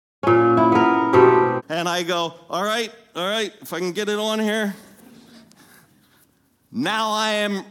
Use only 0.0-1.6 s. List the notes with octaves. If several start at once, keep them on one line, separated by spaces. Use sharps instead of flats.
A#2 C#4
E4
B3 A#4
B2 A3 C4 G4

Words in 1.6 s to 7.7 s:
And I go, All right, all right, if I can get it on here. Now I am